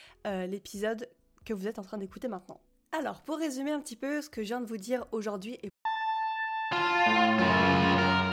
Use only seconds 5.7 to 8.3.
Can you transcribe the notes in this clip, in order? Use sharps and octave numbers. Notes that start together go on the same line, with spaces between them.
A5
F4
A2
F#2 C#3 F4
A#4